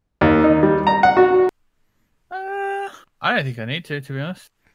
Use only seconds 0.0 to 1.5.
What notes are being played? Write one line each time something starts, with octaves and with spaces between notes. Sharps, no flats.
D#2
D#4
G3
A#5
F#5
F#4